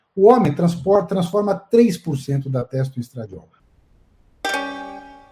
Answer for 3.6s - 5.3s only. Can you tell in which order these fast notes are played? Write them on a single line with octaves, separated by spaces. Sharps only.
G4 G3 C#4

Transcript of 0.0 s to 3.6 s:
O homem transporta, transforma 3% da testo em estradiol.